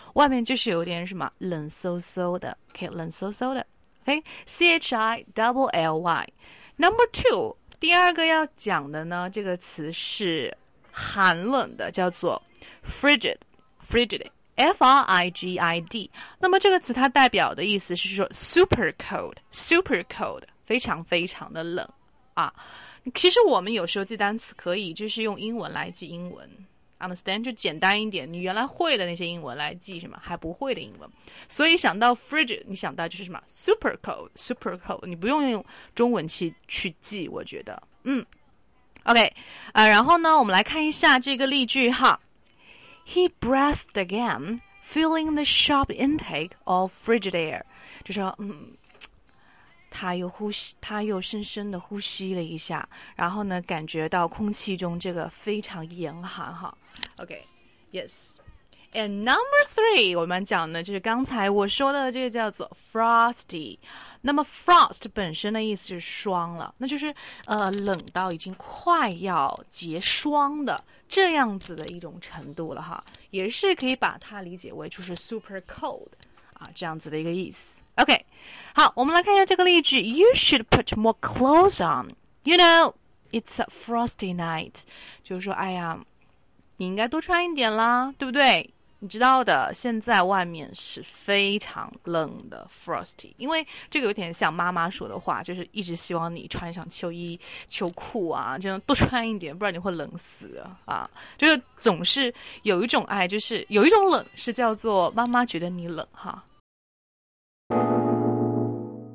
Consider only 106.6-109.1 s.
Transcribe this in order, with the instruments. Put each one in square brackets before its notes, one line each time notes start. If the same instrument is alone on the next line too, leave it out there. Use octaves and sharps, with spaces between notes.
[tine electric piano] A#2 A3 B3 D4 G#4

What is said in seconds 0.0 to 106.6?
外面就是有点什么冷飕飕的，OK，冷飕飕的，OK，C H I double L Y。Number two，第二个要讲的呢，这个词是 寒冷的，叫做 frigid，frigid，F R I G I D。那么这个词它代表的意思是说 super cold，super cold，非常非常的冷 啊。其实我们有时候记单词可以就是用英文来记英文。Understand 就简单一点，你原来会的那些英文来记什么还不会的英文，所以想到 frigid，你想到就是什么 super cold，super cold，你不用用 中文去去记，我觉得，嗯，OK，啊，然后呢，我们来看一下这个例句哈，He breathed again, feeling the sharp intake of frigid air，就说，嗯。他又呼吸，他又深深的呼吸了一下，然后呢，感觉到空气中这个非常严寒哈。OK，Yes，and number three，我们讲的就是刚才我说的这个叫做 frosty。那么 frost 本身的意思是霜了，那就是 呃冷到已经快要结霜的这样子的一种程度了哈，也是可以把它理解为就是 super cold 啊这样子的一个意思。OK，好，我们来看一下这个例句。You should put more clothes on. You know, it's a frosty night. 就是说，哎呀，你应该多穿一点啦，对不对？你知道的，现在外面是非常冷的，frosty。因为这个有点像妈妈说的话，就是一直希望你穿上秋衣秋裤啊，这样多穿一点，不然你会冷死啊。就是总是有一种爱，就是有一种冷是叫做妈妈觉得你冷哈。